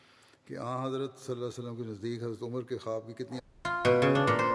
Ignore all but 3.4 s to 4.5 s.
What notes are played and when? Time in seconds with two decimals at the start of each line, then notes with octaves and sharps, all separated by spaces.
3.65 F4
3.85 B2
4.02 C#3
4.15 D4
4.27 A#2
4.39 C5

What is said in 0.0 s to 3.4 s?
کہ آ، حضرت صلی اللہ علیہ وسلم کے نزدیک حضرت عمر کے خواب کی کتنی